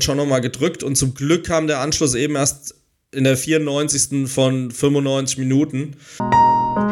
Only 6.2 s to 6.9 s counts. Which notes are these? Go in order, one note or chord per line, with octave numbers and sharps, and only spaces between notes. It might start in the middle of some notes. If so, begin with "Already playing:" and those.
Already playing: B2 G#3 A#5
A#5
G#3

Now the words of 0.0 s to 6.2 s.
schon nochmal gedrückt und zum Glück kam der Anschluss eben erst in der 94. von 95 Minuten